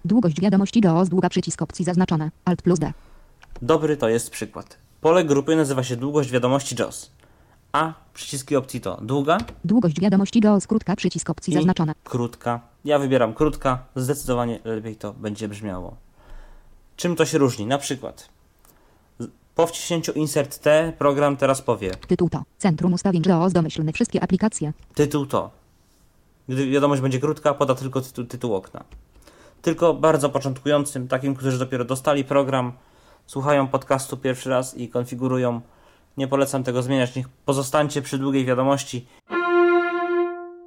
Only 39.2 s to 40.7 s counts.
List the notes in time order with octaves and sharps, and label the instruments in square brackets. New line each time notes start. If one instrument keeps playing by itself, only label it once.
[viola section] F4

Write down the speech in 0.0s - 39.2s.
Długość wiadomości do długa przycisk opcji zaznaczone. Alt plus D. Dobry to jest przykład. Pole grupy nazywa się długość wiadomości JAWS, a przyciski opcji to długa, Długość wiadomości do skrótka przycisk opcji zaznaczone. krótka. Ja wybieram krótka, zdecydowanie lepiej to będzie brzmiało. Czym to się różni? Na przykład po wciśnięciu Insert T program teraz powie Tytuł to. Centrum ustawień JAWS domyślny wszystkie aplikacje. tytuł to. Gdy wiadomość będzie krótka, poda tylko tytuł, tytuł okna. Tylko bardzo początkującym, takim, którzy dopiero dostali program, słuchają podcastu pierwszy raz i konfigurują. Nie polecam tego zmieniać. Niech pozostańcie przy długiej wiadomości.